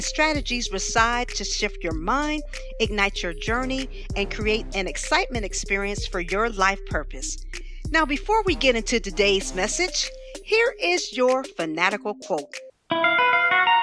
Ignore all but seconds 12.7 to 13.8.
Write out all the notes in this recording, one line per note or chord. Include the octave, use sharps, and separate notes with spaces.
E4
F5
B4
F5
F#4
A#5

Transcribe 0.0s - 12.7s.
strategies reside to shift your mind, ignite your journey, and create an excitement experience for your life purpose. Now, before we get into today's message, here is your fanatical quote,